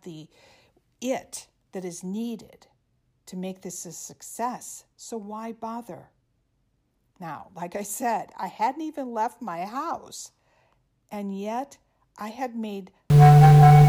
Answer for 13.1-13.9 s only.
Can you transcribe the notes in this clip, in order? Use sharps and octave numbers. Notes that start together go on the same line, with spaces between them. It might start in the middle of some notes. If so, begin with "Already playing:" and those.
Already playing: D3
F#5
G5
F#5